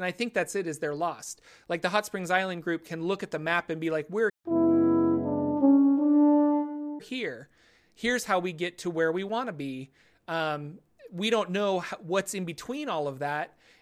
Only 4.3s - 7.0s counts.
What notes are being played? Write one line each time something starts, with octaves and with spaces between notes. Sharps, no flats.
F#2 C#3 G#3 B3 E4
D4
C#4
D4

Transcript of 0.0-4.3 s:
And I think that's it is they're lost. Like the Hot Springs Island group can look at the map and be like, "We're